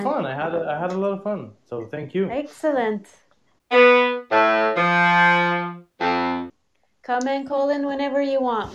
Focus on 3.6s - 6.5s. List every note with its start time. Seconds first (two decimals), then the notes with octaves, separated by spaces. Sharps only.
3.71 B3
4.30 A2
4.76 F3
5.99 F2